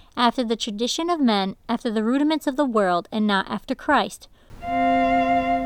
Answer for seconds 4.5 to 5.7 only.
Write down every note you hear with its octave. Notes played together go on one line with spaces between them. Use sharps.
C4 F5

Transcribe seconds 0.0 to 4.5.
after the tradition of men, after the rudiments of the world, and not after Christ.